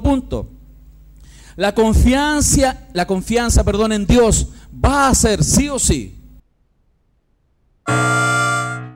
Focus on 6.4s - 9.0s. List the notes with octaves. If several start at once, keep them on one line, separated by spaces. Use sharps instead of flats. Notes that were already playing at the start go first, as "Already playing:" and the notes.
B1 D5 F5